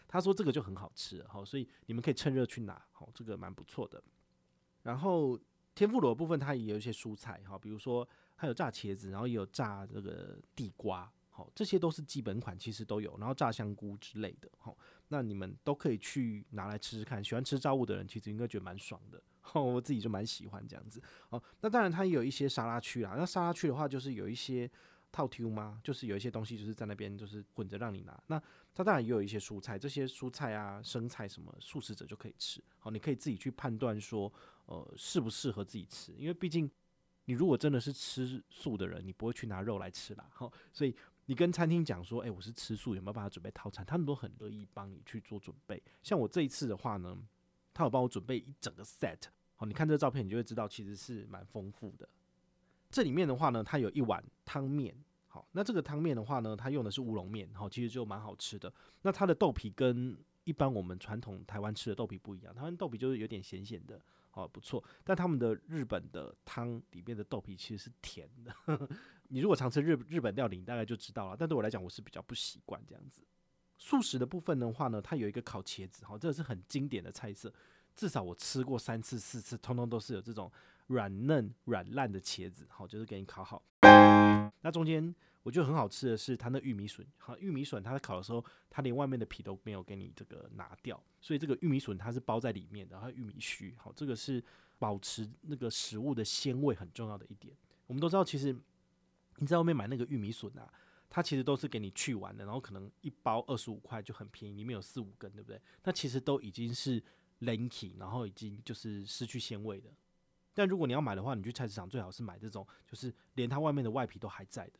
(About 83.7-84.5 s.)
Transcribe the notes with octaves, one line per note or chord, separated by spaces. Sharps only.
G#2 C5 G5 G#5